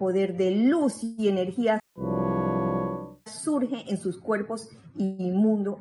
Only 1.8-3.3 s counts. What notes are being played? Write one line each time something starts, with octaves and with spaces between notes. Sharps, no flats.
C2 F3 F#3 D4 B4 C#5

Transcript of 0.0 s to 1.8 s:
poder de luz y energía